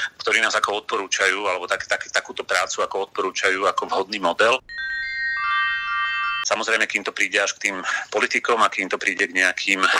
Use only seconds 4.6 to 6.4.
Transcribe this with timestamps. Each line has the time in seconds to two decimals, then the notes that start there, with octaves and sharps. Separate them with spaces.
4.69 A#6
4.78 G6
4.90 A#6
5.03 C7
5.37 D6
5.44 F6
5.51 G6
5.87 F6
6.05 D6
6.24 F6